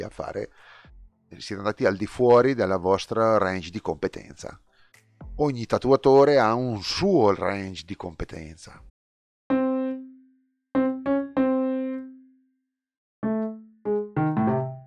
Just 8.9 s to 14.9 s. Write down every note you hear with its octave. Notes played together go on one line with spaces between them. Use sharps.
C4
C4
C#4
C4
A3
G#3
D#3
A2
C3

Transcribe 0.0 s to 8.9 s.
a fare, siete andati al di fuori della vostra range di competenza. Ogni tatuatore ha un suo range di competenza,